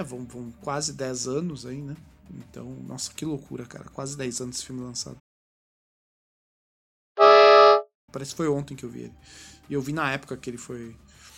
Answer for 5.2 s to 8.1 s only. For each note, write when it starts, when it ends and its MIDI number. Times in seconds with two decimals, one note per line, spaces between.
7.20 7.74 68
7.20 7.74 74
7.20 7.74 76